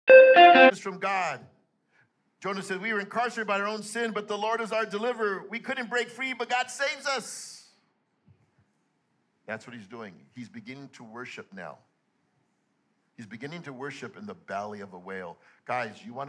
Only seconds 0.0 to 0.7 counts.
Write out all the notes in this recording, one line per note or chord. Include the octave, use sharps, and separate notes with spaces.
C5
F4
C4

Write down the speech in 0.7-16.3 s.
is from God. Jonah said, We were incarcerated by our own sin, but the Lord is our deliverer. We couldn't break free, but God saves us. That's what he's doing. He's beginning to worship now. He's beginning to worship in the belly of a whale. Guys, you want